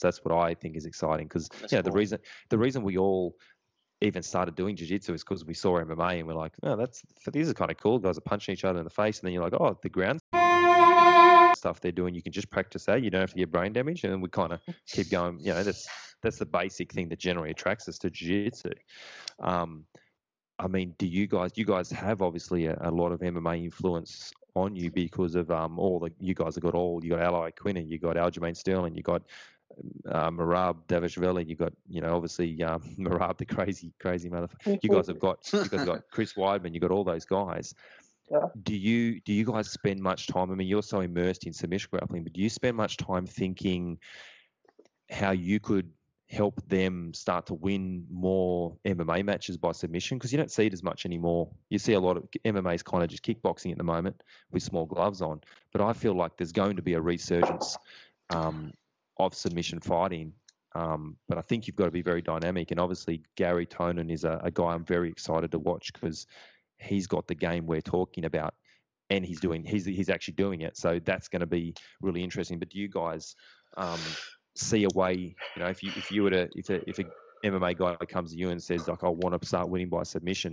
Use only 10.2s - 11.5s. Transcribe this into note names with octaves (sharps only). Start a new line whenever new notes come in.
F4
F4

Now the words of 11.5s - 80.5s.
stuff they're doing, you can just practice that. You don't have to get brain damage, and then we kind of keep going. You know, that's that's the basic thing that generally attracts us to jiu-jitsu. Um, I mean, do you guys? You guys have obviously a, a lot of MMA influence on you because of um, all the you guys have got all you got Al Iaquinta, and you got Aljamain Sterling, you got uh, Merab Dvalishvili, you got you know obviously um, Merab the crazy crazy motherfucker. You guys have got you guys have got Chris Weidman, you got all those guys. Yeah. Do you do you guys spend much time? I mean, you're so immersed in submission grappling, but do you spend much time thinking how you could help them start to win more MMA matches by submission? Because you don't see it as much anymore. You see a lot of MMA is kind of just kickboxing at the moment with small gloves on. But I feel like there's going to be a resurgence um, of submission fighting. Um, but I think you've got to be very dynamic. And obviously, Garry Tonon is a, a guy I'm very excited to watch because he's got the game we're talking about. And he's doing he's he's actually doing it, so that's going to be really interesting. But do you guys um, see a way, you know, if you if you were to if a if a MMA guy comes to you and says like I want to start winning by submission,